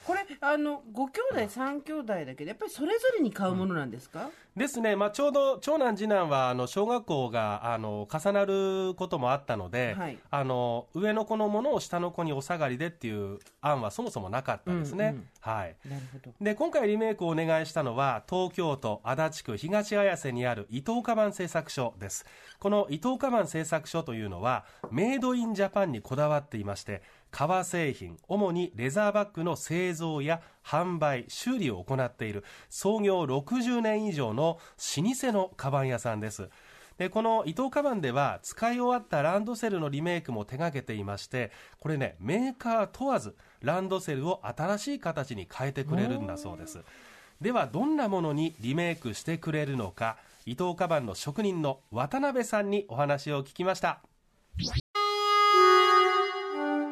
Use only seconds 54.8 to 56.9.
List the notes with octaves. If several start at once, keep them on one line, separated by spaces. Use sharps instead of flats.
G#4
F#4 G4
D4 G5